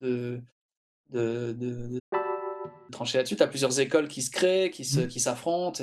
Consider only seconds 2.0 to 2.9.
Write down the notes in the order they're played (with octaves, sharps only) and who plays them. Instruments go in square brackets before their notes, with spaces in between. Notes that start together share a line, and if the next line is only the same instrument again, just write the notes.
[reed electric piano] F#4 G4 D5 A5 B5 E6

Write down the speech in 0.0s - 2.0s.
de, de,